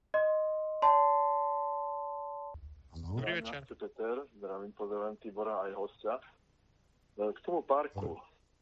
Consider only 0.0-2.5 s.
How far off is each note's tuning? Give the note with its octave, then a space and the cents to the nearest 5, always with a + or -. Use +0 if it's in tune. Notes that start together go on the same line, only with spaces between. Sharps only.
D#5 +0 C6 +0
D5 -45 A5 +0 C6 -15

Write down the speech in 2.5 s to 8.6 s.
Ano. Dobrý večer. Peter, zdravím, pozdravím Tibora aj hostia. E, k tomu parku.